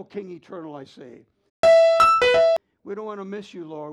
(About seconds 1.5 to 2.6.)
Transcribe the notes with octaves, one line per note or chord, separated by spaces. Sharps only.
E5
E6
B4
E5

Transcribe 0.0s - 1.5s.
King Eternal, I say.